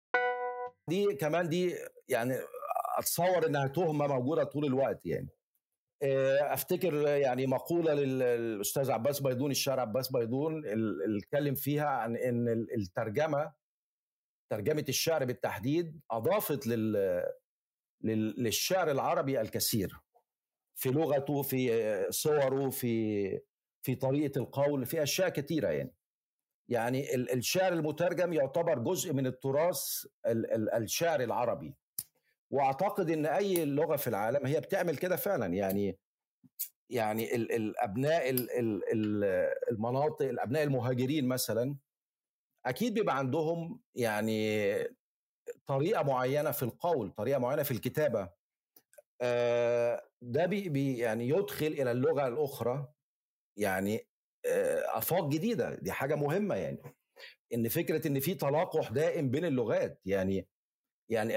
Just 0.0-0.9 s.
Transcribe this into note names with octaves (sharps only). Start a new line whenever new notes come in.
B4 F#5 B5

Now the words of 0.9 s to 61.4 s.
دي كمان دي يعني أتصور إنها تهمة موجودة طول الوقت يعني. آه، أفتكر يعني مقولة للأستاذ عباس بيضون الشاعر عباس بيضون اللي اتكلم فيها عن إن الترجمة ترجمة الشعر بالتحديد أضافت لل للشعر العربي الكثير. في لغته في صوره في في طريقة القول في أشياء كثيرة يعني. يعني الشعر المترجم يعتبر جزء من التراث الشعر العربي. وأعتقد إن أي لغة في العالم هي بتعمل كده فعلا. يعني يعني الأبناء المناطق الأبناء المهاجرين مثلا أكيد بيبقى عندهم يعني طريقة معينة في القول طريقة معينة في الكتابة. آه، ده بي يعني يدخل إلى اللغة الأخرى يعني آه، آفاق جديدة. دي حاجة مهمة يعني. إن فكرة إن في تلاقح دائم بين اللغات يعني يعني